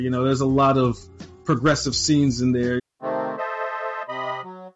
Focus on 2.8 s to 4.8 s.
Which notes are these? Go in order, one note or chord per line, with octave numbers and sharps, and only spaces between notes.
C3 D#3 A3 C4
A4 C5 D#5 E5
C3 D#5 B5
F#3